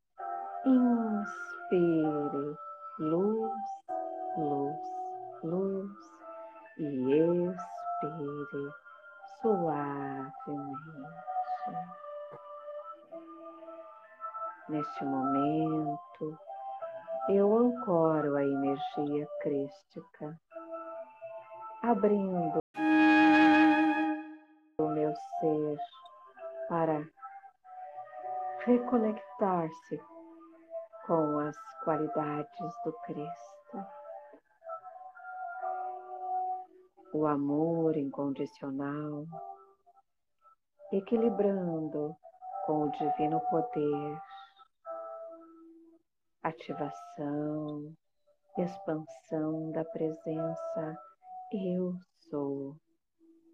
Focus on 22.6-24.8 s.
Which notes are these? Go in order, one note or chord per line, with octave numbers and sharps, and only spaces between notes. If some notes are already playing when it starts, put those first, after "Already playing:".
D#4 G#5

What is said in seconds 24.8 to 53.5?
o meu ser para reconectar-se com as qualidades do Cristo. O amor incondicional, equilibrando com o divino poder, ativação, expansão da presença Eu sou